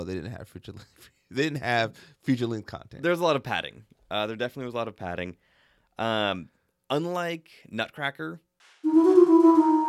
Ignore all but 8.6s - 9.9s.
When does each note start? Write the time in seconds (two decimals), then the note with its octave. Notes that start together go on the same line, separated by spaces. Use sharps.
8.84 D#4
8.94 E4
9.05 F#4
9.16 F4
9.27 E4
9.41 E4
9.56 D#4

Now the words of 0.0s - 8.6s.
They didn't have feature length. They didn't have feature length content. there's a lot of padding. Uh, there definitely was a lot of padding. Um, unlike Nutcracker